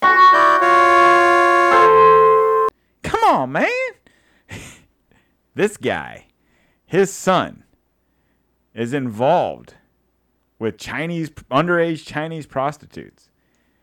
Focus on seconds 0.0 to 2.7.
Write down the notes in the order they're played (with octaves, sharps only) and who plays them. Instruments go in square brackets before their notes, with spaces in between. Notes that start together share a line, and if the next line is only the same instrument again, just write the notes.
[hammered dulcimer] F#4 C#6
[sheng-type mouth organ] E4 D5 G6
F4 C#5
[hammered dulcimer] A4 C5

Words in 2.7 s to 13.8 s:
come on, man. This guy, his son, is involved with Chinese underage Chinese prostitutes.